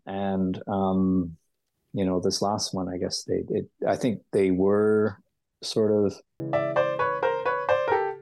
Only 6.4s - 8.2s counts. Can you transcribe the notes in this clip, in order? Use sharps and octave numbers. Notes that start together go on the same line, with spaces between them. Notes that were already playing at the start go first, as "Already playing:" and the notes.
Already playing: C#3 E3 G#3
D5 E5
C5 D5
B4 C#5
A#4 C5
B4 C#5
C5 D5
A#4
G4 A4